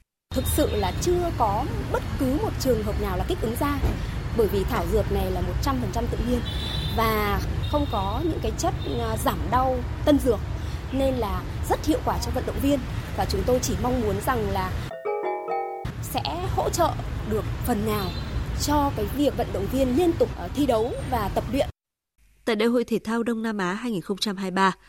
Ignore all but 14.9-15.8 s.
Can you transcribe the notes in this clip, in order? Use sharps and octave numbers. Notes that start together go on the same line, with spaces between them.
C5 E5
G#4 A#4 C#5 G#5
E4 F#4 D#5 G#5
A#4 E5 G5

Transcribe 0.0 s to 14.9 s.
Thực sự là chưa có bất cứ một trường hợp nào là kích ứng da bởi vì thảo dược này là 100% tự nhiên và không có những cái chất ờ, giảm đau tân dược nên là rất hiệu quả cho vận động viên và chúng tôi chỉ mong muốn rằng là